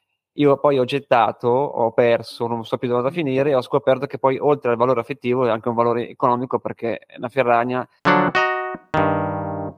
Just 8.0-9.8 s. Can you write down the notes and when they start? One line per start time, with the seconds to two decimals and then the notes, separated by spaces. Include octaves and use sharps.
8.05 D3 F3 F#3 D4 F#5
8.35 F#4 D#5 A#5
8.94 G2 D#3